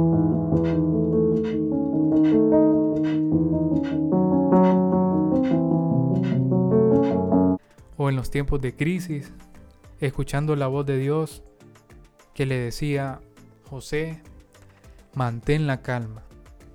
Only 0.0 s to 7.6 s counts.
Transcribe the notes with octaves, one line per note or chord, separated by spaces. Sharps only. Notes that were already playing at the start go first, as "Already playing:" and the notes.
Already playing: E2 E3 E4
G#2
E3
E2
D#3
A3
A3
A3
D#3
C#4
D#3
D#3
A3
D#4
D#4
D#3
D#3
E2
D#4
C#4
D#3
F#3
C#4
F#3
F#3
F#3
D#3
C4
E3
E3
C3
F#3
C3
F#3
A3
C#4
F#2
F#2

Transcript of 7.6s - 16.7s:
o en los tiempos de crisis, escuchando la voz de Dios que le decía, José, mantén la calma.